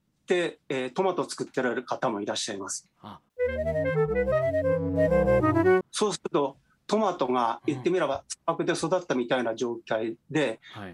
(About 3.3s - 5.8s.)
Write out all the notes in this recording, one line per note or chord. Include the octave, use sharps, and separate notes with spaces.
D#2 B4
C5
D#3 D#5
E5
F#2 D#5
C5
D#3
A4
C2 A4
B4
C3 C5
D#5
F#2 E5
D#5
E3 C5
F#2
E3 D#5
C2 C5
B2 C5
G2 D#4
E4
F#3
F#4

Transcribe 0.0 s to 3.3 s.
って、えートマトを作ってられる方もいらっしゃいます。あ。